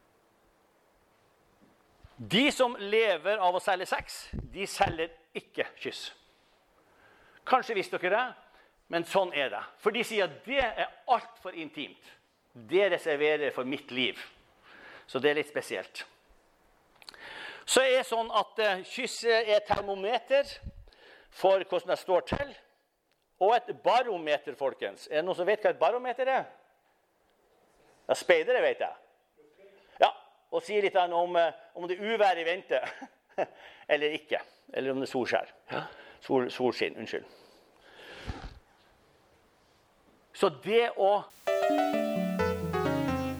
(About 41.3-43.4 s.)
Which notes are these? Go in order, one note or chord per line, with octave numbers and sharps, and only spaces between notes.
G4 D5 E5
D#5 F5
D4
E5 F#5
A3 D5 E5
F#3
F2 A4 B4
E3
F#4 G#4
C#3 C#4 D#4
F2 C4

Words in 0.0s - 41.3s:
De som lever av å selge sex, de selger ikke kyss. Kanskje visste dere det, men sånn er det. For de sier at det er altfor intimt. Det reserverer for mitt liv. Så det er litt spesielt. Så er det sånn at uh, kysset er termometer for hvordan det står til. Og et barometer, folkens. Er det noen som vet hva et barometer er? Ja, Speidere vet jeg. Ja, Og sier litt om, uh, om det uvær i vente eller ikke. Eller om det er solskjær. Sol, solskinn. Unnskyld. Så det å